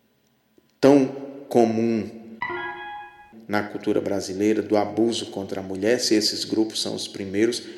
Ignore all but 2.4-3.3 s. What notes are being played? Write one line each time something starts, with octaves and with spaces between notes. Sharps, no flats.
B5
F4
G#5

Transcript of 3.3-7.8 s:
na cultura brasileira do abuso contra a mulher, se esses grupos são os primeiros